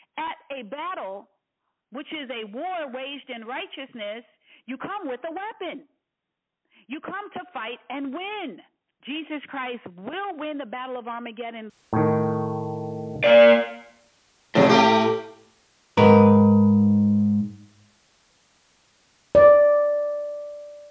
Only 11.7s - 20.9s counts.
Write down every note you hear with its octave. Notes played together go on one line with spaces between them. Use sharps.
A2 D#3
A#3 D5
F2 A2 C3 F#3
A3 A#3 G4
G#2 A#4 B4
D5